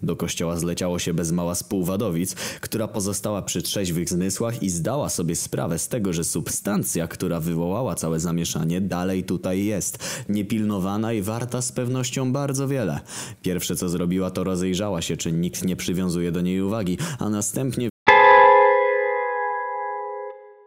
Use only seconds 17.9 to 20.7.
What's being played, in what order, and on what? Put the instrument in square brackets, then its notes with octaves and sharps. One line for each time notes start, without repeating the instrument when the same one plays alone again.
[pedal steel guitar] G#4 B4 C5 A5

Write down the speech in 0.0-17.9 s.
Do kościoła zleciało się bez mała spółwadowic, która pozostała przy trzeźwych zmysłach i zdała sobie sprawę z tego, że substancja, która wywołała całe zamieszanie, dalej tutaj jest. Niepilnowana i warta z pewnością bardzo wiele. Pierwsze co zrobiła to rozejrzała się, czy nikt nie przywiązuje do niej uwagi, a następnie